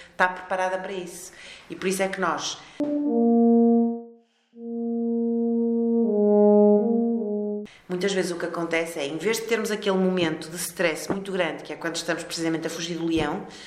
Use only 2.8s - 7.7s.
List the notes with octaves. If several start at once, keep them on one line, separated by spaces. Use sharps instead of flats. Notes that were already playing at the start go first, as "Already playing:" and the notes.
Already playing: D4
A#3
A#3
G#3
A#3
G#3